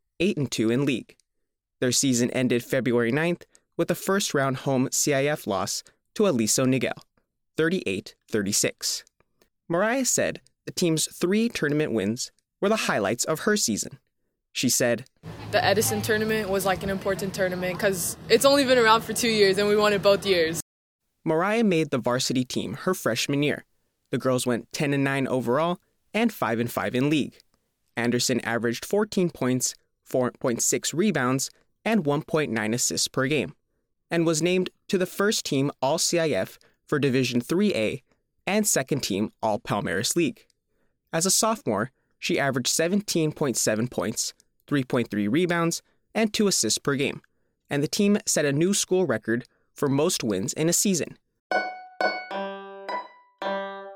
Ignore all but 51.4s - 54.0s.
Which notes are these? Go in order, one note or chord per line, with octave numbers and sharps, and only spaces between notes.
F#5
F#5
G3
B5
G3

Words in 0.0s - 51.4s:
8 and 2 in league. Their season ended February 9th with a first round home CIF loss to Aliso Niguel, 38 36. Mariah said the team's three tournament wins were the highlights of her season. She said, The Edison tournament was like an important tournament because it's only been around for two years and we won it both years. Mariah made the varsity team her freshman year. The girls went 10 and 9 overall and 5 and 5 in league. Anderson averaged 14 points, 4.6 rebounds, and 1.9 assists per game, and was named to the first team All CIF for Division 3A and second team All Palomares League. As a sophomore, she averaged 17.7 points, 3.3 rebounds, and 2 assists per game, and the team set a new school record for most wins in a season,